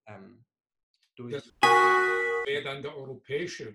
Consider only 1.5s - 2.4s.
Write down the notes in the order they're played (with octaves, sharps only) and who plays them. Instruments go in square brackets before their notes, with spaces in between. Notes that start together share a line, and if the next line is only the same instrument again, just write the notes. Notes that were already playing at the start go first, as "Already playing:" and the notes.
[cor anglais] F#4 [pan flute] A#4 [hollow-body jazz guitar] G#5 [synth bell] D#6 F#6 B6